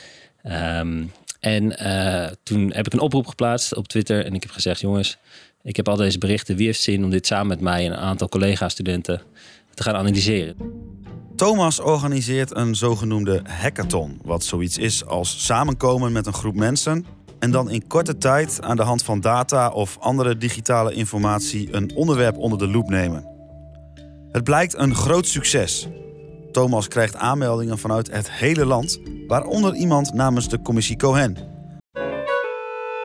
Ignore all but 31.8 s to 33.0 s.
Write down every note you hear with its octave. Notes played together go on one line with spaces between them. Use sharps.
D2 C#3 E3 B4 C#5
C5 D5
B4 C#5
A4 B4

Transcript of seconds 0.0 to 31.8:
Um, en uh, toen heb ik een oproep geplaatst op Twitter. En ik heb gezegd, jongens, ik heb al deze berichten. Wie heeft zin om dit samen met mij en een aantal collega-studenten te gaan analyseren? Thomas organiseert een zogenoemde hackathon. Wat zoiets is als samenkomen met een groep mensen en dan in korte tijd aan de hand van data of andere digitale informatie een onderwerp onder de loep nemen. Het blijkt een groot succes. Thomas krijgt aanmeldingen vanuit het hele land, waaronder iemand namens de commissie Cohen.